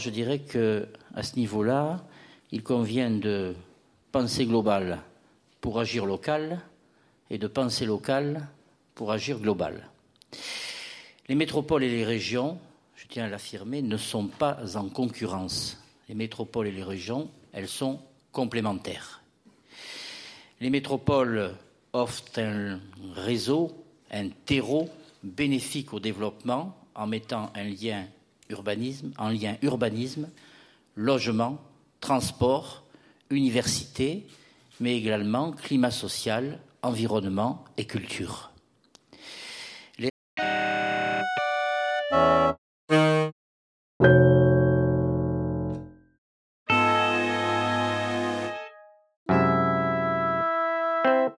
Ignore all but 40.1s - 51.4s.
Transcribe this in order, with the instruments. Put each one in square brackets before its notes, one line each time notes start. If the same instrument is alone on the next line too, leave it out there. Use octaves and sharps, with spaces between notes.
[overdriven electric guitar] G3 D#4 [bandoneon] F#5
[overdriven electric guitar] D5
[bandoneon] E2 C#4 E5
[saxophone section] D#3
[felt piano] F1 F#4 C#5 G6
[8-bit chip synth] G#2 B3 F4 [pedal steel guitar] A4 [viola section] D#5 G#5
[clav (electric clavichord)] F#2 C3 G#3 [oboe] E4 [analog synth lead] E5
[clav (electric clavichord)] C4 C5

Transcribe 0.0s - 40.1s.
je dirais que à ce niveau-là, il convient de penser global pour agir local et de penser local pour agir global. Les métropoles et les régions, je tiens à l'affirmer, ne sont pas en concurrence. Les métropoles et les régions elles sont complémentaires. Les métropoles offrent un réseau, un terreau bénéfique au développement en mettant un lien urbanisme, en lien urbanisme, logement, transport, université, mais également climat social, environnement et culture. Les